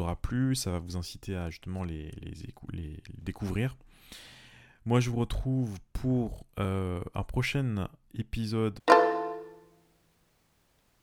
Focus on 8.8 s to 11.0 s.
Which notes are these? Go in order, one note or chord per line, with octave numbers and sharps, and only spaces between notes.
E3 F4 A4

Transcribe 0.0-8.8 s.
aura plu, ça va vous inciter à justement les découvrir. Moi, je vous retrouve pour euh, un prochain épisode,